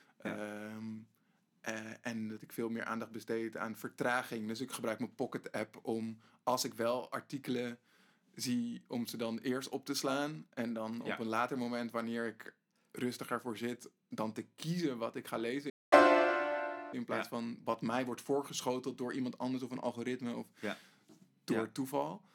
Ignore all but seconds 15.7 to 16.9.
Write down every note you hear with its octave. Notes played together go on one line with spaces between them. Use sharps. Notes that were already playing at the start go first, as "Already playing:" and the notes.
D4 F4 F#4 C5 D5 E5